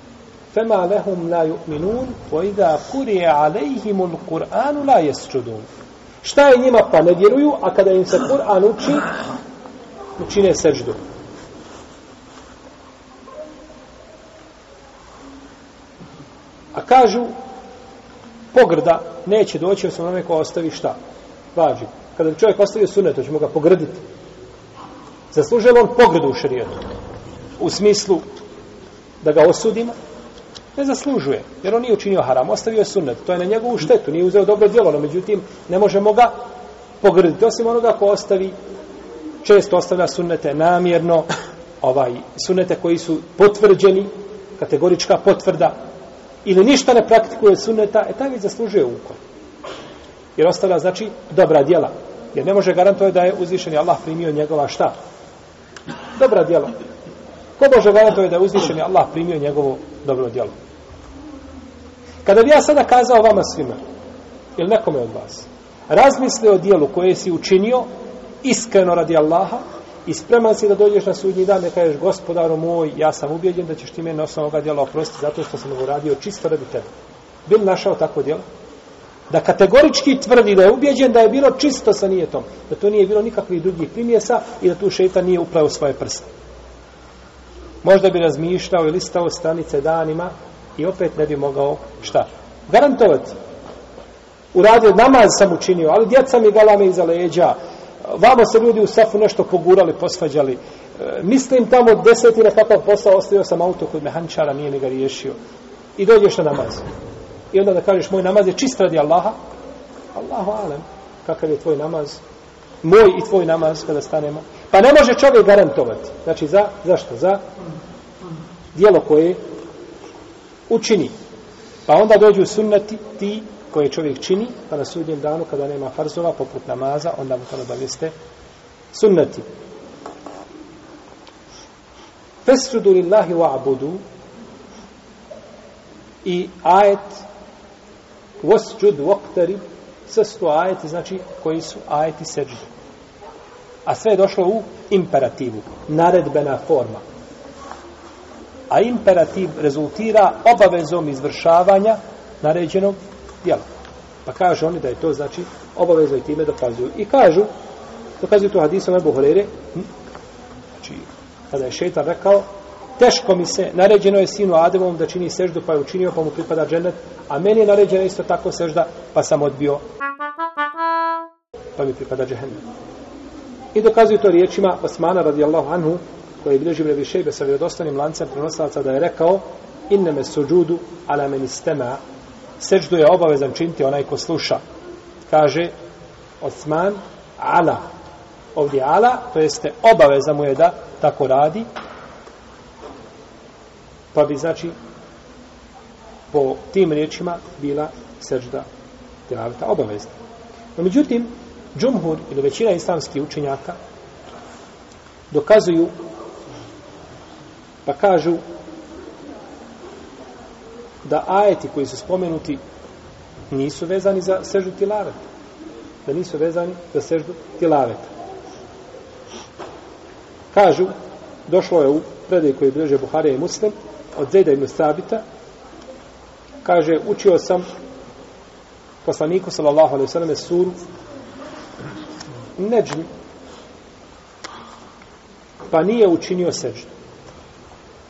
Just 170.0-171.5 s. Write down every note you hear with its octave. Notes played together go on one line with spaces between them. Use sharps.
C#4
D4
E4
D4
E4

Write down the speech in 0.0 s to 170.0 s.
فَمَا لَهُمْ لَا يُؤْمِنُونَ وَإِذَا قُرِيَ عَلَيْهِمُ الْقُرْآنُ لَا يَسْجُدُونَ Šta je njima pa ne vjeruju, a kada im se Kur'an uči, učine seždu. A kažu, pogrda neće doći osim onome ko ostavi šta? Važi. Kada bi čovjek ostavio sunet, to ćemo ga pogrditi. Zaslužuje on pogrdu u šarijetu? U smislu da ga osudimo? Ne zaslužuje, jer on nije učinio haram, ostavio je sunnet. To je na njegovu štetu, nije uzeo dobro djelo, no međutim, ne možemo ga pogrditi. Osim onoga ko ostavi, često ostavlja sunnete namjerno, ovaj, sunnete koji su potvrđeni, kategorička potvrda, ili ništa ne praktikuje sunneta, e taj već zaslužuje ukon. Jer ostavlja, znači, dobra djela. Jer ne može garantovati da je uzvišeni Allah primio njegova šta? Dobra djela. Ko može garantovati da je uzvišeni Allah primio njegovo dobro djelo? Kada bi ja sada kazao vama svima, ili nekome od vas, razmisli o dijelu koje si učinio iskreno radi Allaha i spreman si da dođeš na sudnji dan da kažeš gospodaru moj, ja sam ubijeđen da ćeš ti meni na osnovu ovoga dijela oprostiti zato što sam ovo radio čisto radi tebe. Bil našao tako dijelo? Da kategorički tvrdi da je ubijeđen da je bilo čisto sa nijetom, da to nije bilo nikakvih drugih primjesa i da tu šeitan nije upravo svoje prste. Možda bi razmišljao i listao stranice danima i opet ne bi mogao šta? Garantovati. Uradio namaz sam učinio, ali djeca mi galame iza leđa. Vamo se ljudi u safu nešto pogurali, posvađali. E, mislim tamo desetine kakav posao, ostavio sam auto kod mehančara, nije mi ga riješio. I dođeš na namaz. I onda da kažeš, moj namaz je čist radi Allaha. Allahu alem, kakav je tvoj namaz? Moj i tvoj namaz kada stanemo. Pa ne može čovjek garantovati. Znači, za, zašto? Za dijelo koje učini. Pa onda dođu sunnati ti koje čovjek čini, pa na sudnjem danu kada nema farzova, poput namaza, onda mu to obavijeste sunnati. Fesrudu lillahi wa abudu i ajet wasjud waqtari sve su ajeti, znači koji su ajeti seđu. A sve je došlo u imperativu, naredbena forma a imperativ rezultira obavezom izvršavanja naređenog djela. Pa kaže oni da je to znači obavezno i time dokazuju. I kažu, dokazuju to hadisom Ebu Horeire, hm, znači, kada je šetan rekao, teško mi se, naređeno je sinu Ademovom da čini seždu, pa je učinio, pa mu pripada džennet, a meni je naređeno isto tako sežda, pa sam odbio,